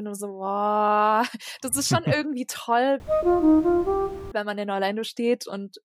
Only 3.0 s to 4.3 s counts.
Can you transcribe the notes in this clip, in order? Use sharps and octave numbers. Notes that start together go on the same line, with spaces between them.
D#5
F4
D#4
F4
G4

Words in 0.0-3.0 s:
nur so, wow, das ist schon irgendwie toll,